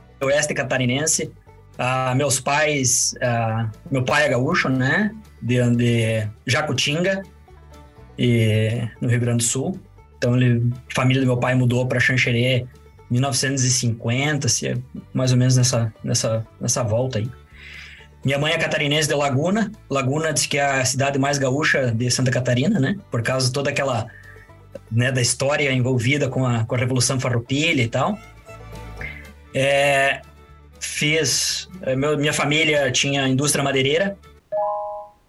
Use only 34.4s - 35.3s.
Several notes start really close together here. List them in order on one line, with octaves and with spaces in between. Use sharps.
D#5 G#5 B5 C6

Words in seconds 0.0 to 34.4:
oeste catarinense. Uh, meus pais, uh, meu pai é gaúcho, né? De, de Jacutinga, e, no Rio Grande do Sul. Então, ele, a família do meu pai mudou para Xanxerê em 1950, se é mais ou menos nessa, nessa, nessa volta aí. Minha mãe é catarinense de Laguna. Laguna diz que é a cidade mais gaúcha de Santa Catarina, né? Por causa toda aquela né, da história envolvida com a, com a Revolução Farroupilha e tal. É, fiz. É, meu, minha família tinha indústria madeireira